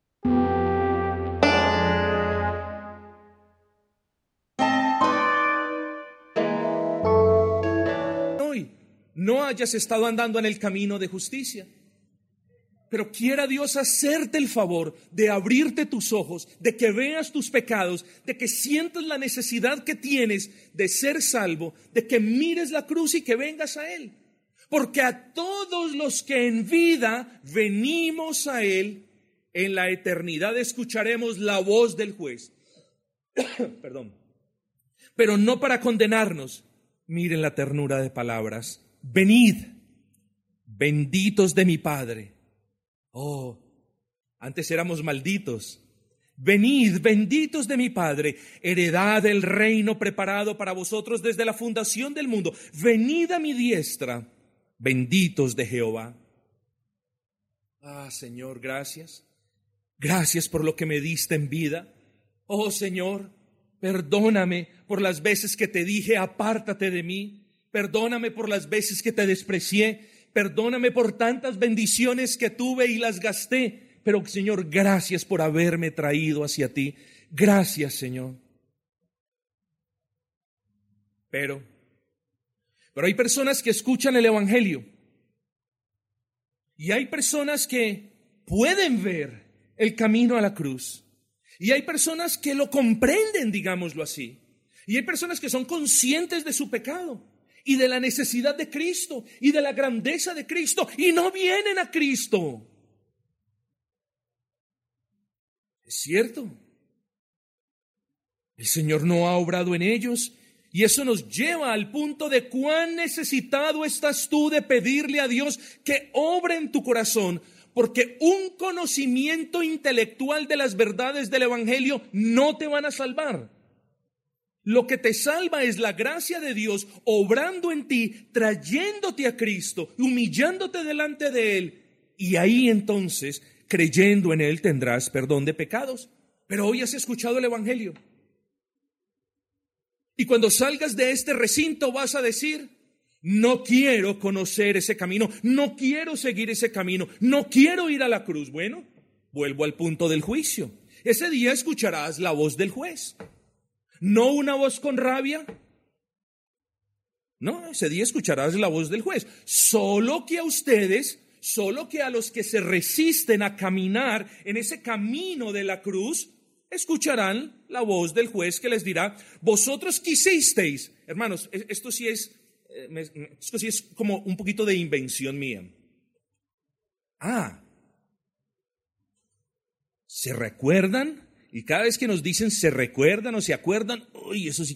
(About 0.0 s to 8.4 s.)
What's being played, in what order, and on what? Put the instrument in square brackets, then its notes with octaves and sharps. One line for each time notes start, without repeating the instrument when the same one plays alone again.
[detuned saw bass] F2 [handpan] B3 [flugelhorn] G4
[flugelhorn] G#3 [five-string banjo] D4
[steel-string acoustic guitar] C4 D#5 A5
[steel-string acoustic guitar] D#4 B4 [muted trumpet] D5 [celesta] C6
[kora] E3 G#3 A#3
[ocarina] E5
[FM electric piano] F#2 A4 C#6 [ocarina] E5
[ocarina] E4 [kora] C#5
[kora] E3 D4 [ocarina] C#5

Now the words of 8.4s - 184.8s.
hoy no hayas estado andando en el camino de justicia. Pero quiera Dios hacerte el favor de abrirte tus ojos, de que veas tus pecados, de que sientas la necesidad que tienes de ser salvo, de que mires la cruz y que vengas a Él. Porque a todos los que en vida venimos a Él, en la eternidad escucharemos la voz del juez. Perdón. Pero no para condenarnos. Miren la ternura de palabras. Venid, benditos de mi Padre. Oh, antes éramos malditos. Venid, benditos de mi Padre, heredad del reino preparado para vosotros desde la fundación del mundo. Venid a mi diestra benditos de Jehová. Ah, Señor, gracias. Gracias por lo que me diste en vida. Oh, Señor, perdóname por las veces que te dije, apártate de mí. Perdóname por las veces que te desprecié. Perdóname por tantas bendiciones que tuve y las gasté. Pero, Señor, gracias por haberme traído hacia ti. Gracias, Señor. Pero pero hay personas que escuchan el Evangelio. Y hay personas que pueden ver el camino a la cruz. Y hay personas que lo comprenden, digámoslo así. Y hay personas que son conscientes de su pecado y de la necesidad de Cristo y de la grandeza de Cristo y no vienen a Cristo. Es cierto. El Señor no ha obrado en ellos y eso nos lleva al punto de cuán necesitado estás tú de pedirle a Dios que obre en tu corazón, porque un conocimiento intelectual de las verdades del Evangelio no te van a salvar. Lo que te salva es la gracia de Dios obrando en ti, trayéndote a Cristo, humillándote delante de Él. Y ahí entonces, creyendo en Él, tendrás perdón de pecados. Pero hoy has escuchado el Evangelio. Y cuando salgas de este recinto vas a decir, no quiero conocer ese camino, no quiero seguir ese camino, no quiero ir a la cruz. Bueno, vuelvo al punto del juicio. Ese día escucharás la voz del juez. No una voz con rabia. No, ese día escucharás la voz del juez. Solo que a ustedes, solo que a los que se resisten a caminar en ese camino de la cruz, escucharán la voz del juez que les dirá, vosotros quisisteis, hermanos, e, esto sí es, eh, esto sí es como un poquito de invención mía. Ah, ¿se recuerdan? Y cada vez que nos dicen se recuerdan o se acuerdan, uy, eso sí